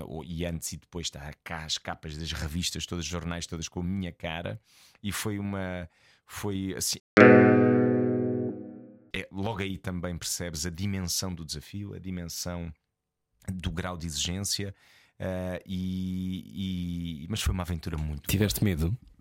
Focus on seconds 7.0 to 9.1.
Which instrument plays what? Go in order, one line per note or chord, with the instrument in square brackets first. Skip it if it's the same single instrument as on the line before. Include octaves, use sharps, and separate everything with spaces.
[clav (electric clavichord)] G#2 B2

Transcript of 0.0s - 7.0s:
E antes e depois está cá as capas das revistas, todos os jornais, todas com a minha cara. E foi uma. Foi assim.